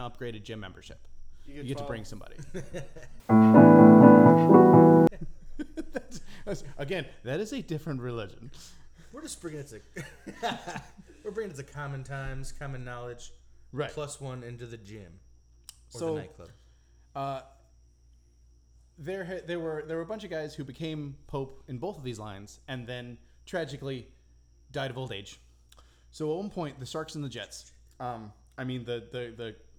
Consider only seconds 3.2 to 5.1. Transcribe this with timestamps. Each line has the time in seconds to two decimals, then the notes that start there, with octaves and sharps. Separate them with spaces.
3.29 A2
3.54 E3 B3 D4
3.78 A2
4.01 E3 B3 D4
4.26 E3
4.49 G3 B3 F#4
4.73 E3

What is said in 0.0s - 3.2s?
upgraded gym membership. You You get get, to bring somebody.